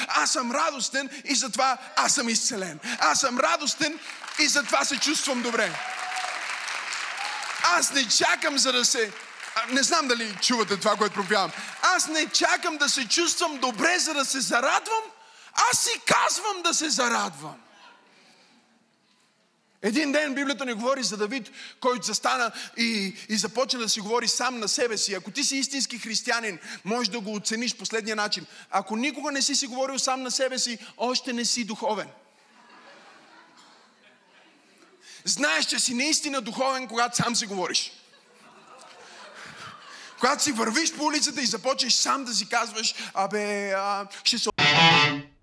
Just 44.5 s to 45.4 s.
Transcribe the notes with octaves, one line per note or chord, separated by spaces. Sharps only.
D3
E3
D3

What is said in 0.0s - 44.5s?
Аз съм радостен и затова аз съм изцелен. Аз съм радостен и затова се чувствам добре. Аз не чакам за да се... Не знам дали чувате това, което проповядвам. Аз не чакам да се чувствам добре, за да се зарадвам. Аз си казвам да се зарадвам. Един ден Библията не говори за Давид, който застана и, и започна да си говори сам на себе си. Ако ти си истински християнин, можеш да го оцениш последния начин. Ако никога не си си говорил сам на себе си, още не си духовен. Знаеш, че си наистина духовен, когато сам си говориш. Когато си вървиш по улицата и започнеш сам да си казваш, абе, а, ще се